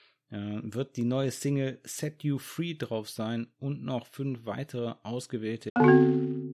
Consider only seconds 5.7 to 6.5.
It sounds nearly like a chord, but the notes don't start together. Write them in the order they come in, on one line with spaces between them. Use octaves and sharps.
B3 D3 F#4 C4